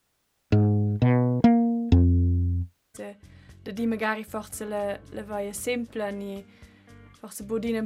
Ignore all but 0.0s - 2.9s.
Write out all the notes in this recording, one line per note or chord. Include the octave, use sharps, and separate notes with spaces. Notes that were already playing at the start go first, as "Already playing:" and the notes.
G#2
B2
A#3
F2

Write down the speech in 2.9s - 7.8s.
de de di magari forse la la vai semple ni forse bodinen